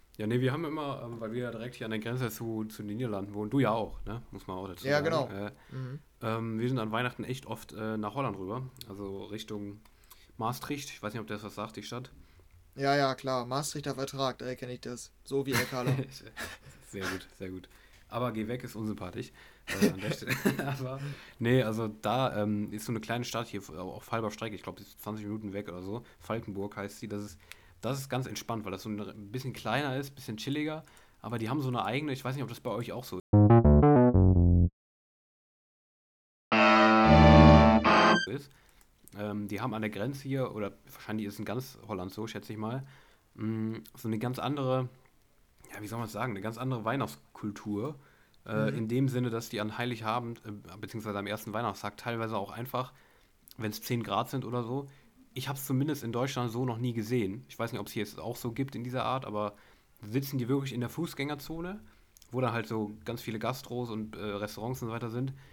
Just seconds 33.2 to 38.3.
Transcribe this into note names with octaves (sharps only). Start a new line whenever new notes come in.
G#2
A#2
D2
D3
B2
F#1
F1
A2 D#5
D#2 D5
A2 F3 G#3 G6